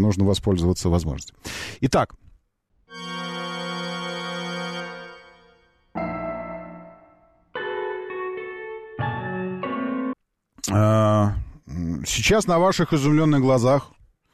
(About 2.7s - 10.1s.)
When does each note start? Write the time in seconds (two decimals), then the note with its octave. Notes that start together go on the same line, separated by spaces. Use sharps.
2.90 F3 B3 A#4 C#6 G6
5.95 A#1 D#4 E5 C7
7.55 F#4 G#4 A4 B4
8.10 F#4
8.37 A4
8.99 A#2 C#3 D5 G#5 A5
9.15 F#3
9.63 A3 A#3 C4 B4 C#5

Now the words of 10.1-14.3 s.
а, сейчас на ваших изумленных глазах